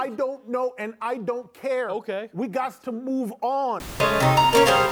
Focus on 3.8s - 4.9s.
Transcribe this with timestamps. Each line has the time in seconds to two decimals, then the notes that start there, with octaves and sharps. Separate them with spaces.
4.00 G#3 A3 C#4 D#5
4.20 C3 D#4
4.37 A#5
4.53 A#3 C#4 C#5
4.66 G3 G#4 C5 F5